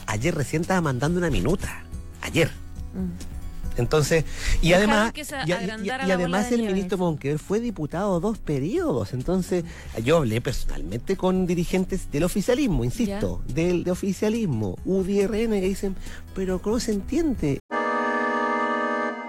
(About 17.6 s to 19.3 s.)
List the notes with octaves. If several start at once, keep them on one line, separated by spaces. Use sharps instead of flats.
A#3 B3 D#4 G#4 D5